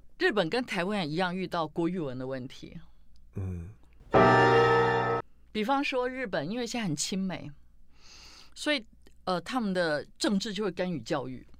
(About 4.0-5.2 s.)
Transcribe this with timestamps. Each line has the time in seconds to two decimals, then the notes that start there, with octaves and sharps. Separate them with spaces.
4.14 B1 G4 A#4 E5 A6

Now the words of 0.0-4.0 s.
日本跟台湾也一样遇到国语文的问题。嗯，